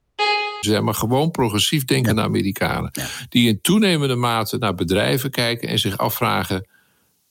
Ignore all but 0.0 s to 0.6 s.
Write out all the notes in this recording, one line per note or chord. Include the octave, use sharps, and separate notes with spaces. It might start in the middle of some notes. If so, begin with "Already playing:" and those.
G#4